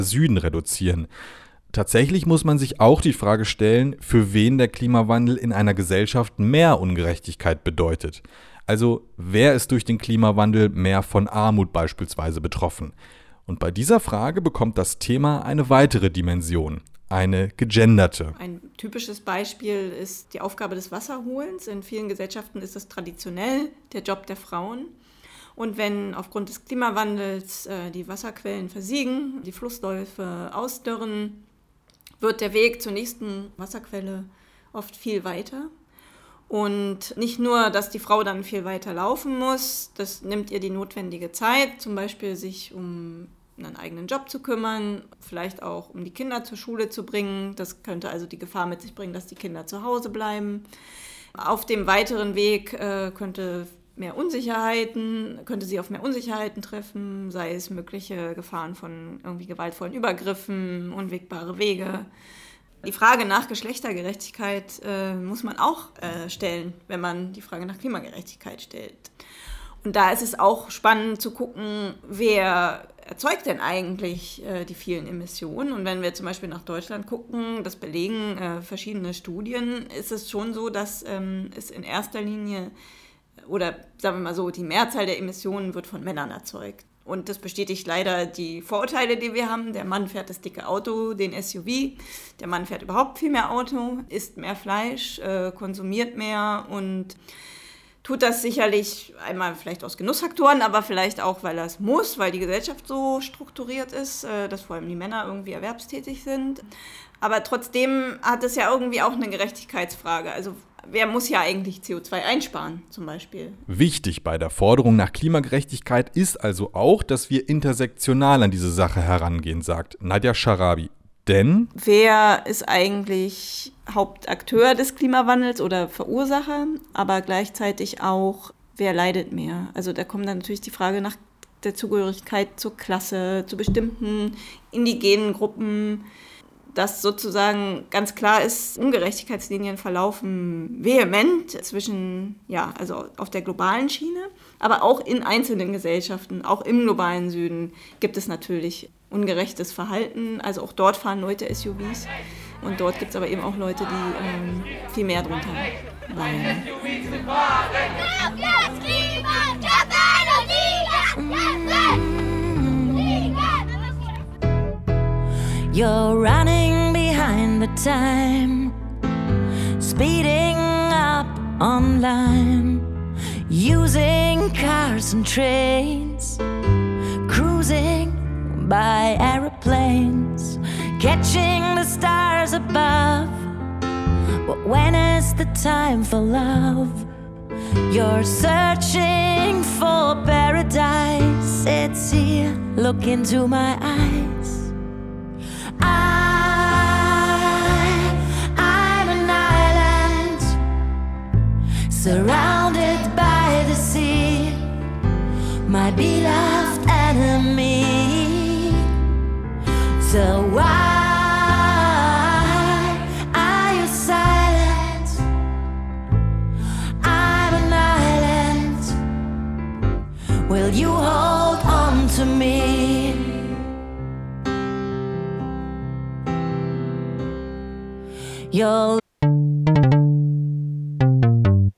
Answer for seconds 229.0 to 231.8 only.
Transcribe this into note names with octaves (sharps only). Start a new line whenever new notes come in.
D3
D#3
D3
C3
D3
C3
A#2
G2